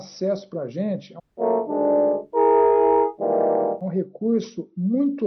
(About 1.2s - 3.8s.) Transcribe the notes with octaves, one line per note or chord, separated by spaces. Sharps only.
C#2 F#3 A3 A#3
D2 D#3 G3 G#3 D4
E4 G#4 A#4
A#2 D#3 E3 G3 G#3 A#3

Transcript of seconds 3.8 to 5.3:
um recurso muito